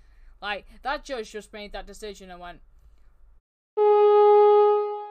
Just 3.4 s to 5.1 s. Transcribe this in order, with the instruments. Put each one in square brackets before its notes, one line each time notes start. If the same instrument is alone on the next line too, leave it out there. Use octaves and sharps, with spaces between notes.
[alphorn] G#4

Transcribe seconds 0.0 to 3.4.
Like, that judge just made that decision and went,